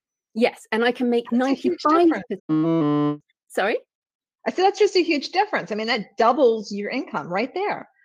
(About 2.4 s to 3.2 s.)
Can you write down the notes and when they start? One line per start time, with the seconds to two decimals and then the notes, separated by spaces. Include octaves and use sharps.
2.49 D#3
2.65 E3
2.81 D3